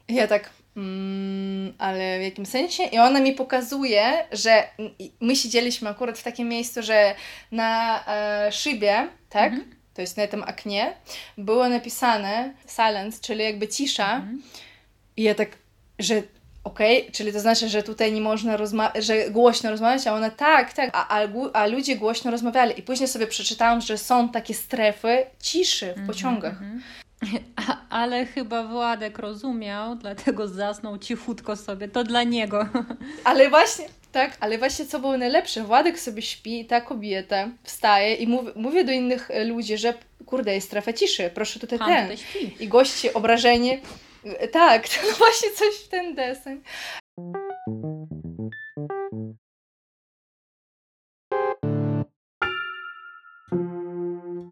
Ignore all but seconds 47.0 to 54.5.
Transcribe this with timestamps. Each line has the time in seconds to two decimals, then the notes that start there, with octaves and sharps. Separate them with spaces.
47.18 F3
47.34 G4
47.50 F#5
47.67 A2
47.83 D#3
48.11 D#2
48.24 E2
48.39 A2
48.52 A6
48.77 D3
48.90 G4
49.12 A2
51.32 G4 G#4 C5
51.63 A2 D3
52.42 E6 F6 A6 D7 F7
53.52 F3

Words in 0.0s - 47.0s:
I ja tak, mm, ale w jakim sensie? I ona mi pokazuje, że my siedzieliśmy akurat w takim miejscu, że na e, szybie, tak? Mhm to jest na tym oknie, było napisane silence, czyli jakby cisza. Mhm. I ja tak, że okej, okay, czyli to znaczy, że tutaj nie można rozmawiać, że głośno rozmawiać, a ona tak, tak, a, a, a, ludzie głośno rozmawiali. I później sobie przeczytałam, że są takie strefy ciszy w mhm, pociągach. Mm -hmm. Ale chyba Władek rozumiał, dlatego zasnął cichutko sobie. To dla niego. Ale właśnie, tak, ale właśnie co było najlepsze, Władek sobie śpi, ta kobieta wstaje i mówi, mówię do innych ludzi, że kurde, jest strefa ciszy, proszę tutaj Pan ten. Tutaj śpi. I goście obrażeni, tak, to właśnie coś w ten deseń.